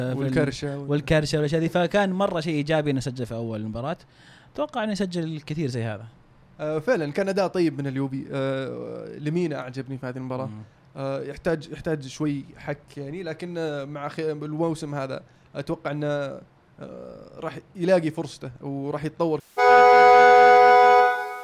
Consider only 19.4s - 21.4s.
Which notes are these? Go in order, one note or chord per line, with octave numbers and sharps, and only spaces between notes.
G#4 B4 F#5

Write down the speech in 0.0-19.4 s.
والكرشه. والكرشه والأشياء ذي فكان مرة شيء إيجابي إنه سجل في أول المباراة. أتوقع إنه يسجل كثير زي هذا. آه فعلا كان أداء طيب من اليوفي. آه لمينا أعجبني في هذه المباراة. آه، يحتاج يحتاج شوي حك يعني لكن آه، مع الموسم هذا أتوقع إنه آه، راح يلاقي فرصته وراح يتطور